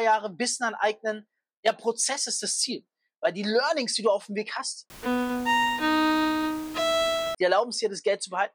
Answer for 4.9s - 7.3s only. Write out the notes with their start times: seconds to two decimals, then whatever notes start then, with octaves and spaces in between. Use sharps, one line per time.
5.03 B3
5.46 A#5
5.81 D#4
6.75 E5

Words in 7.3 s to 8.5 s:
die erlauben es dir, das Geld zu behalten.